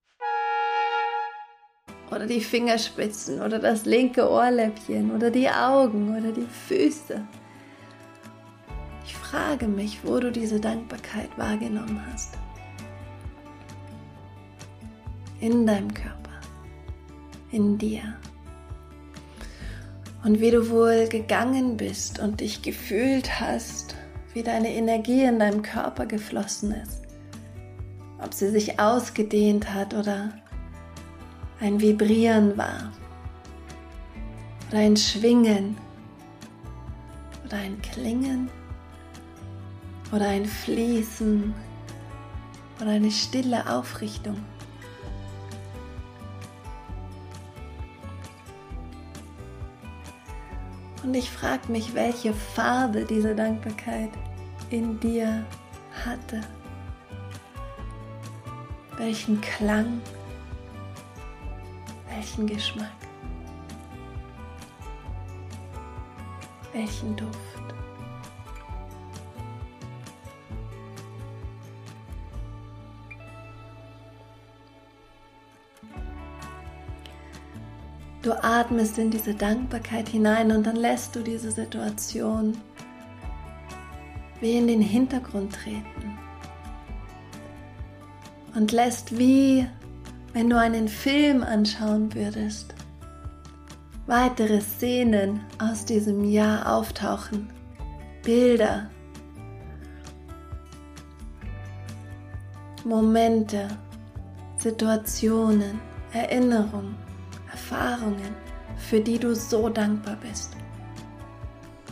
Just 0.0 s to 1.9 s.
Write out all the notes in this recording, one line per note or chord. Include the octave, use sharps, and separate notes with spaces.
A#4 G#5